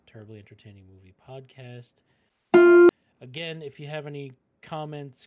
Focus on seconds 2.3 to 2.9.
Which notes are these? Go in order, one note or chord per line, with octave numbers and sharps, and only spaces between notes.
F4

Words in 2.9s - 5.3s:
Again, if you have any comments,